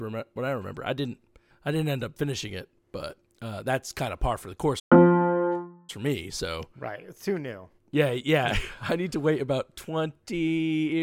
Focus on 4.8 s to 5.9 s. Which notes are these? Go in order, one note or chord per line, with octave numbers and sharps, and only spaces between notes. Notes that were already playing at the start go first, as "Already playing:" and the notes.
F3